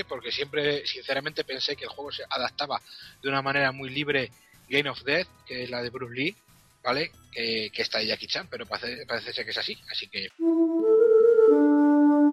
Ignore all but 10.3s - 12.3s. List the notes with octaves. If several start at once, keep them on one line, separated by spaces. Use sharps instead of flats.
E4
E4
E4
A4
A#4
A4
A#4
A4
D4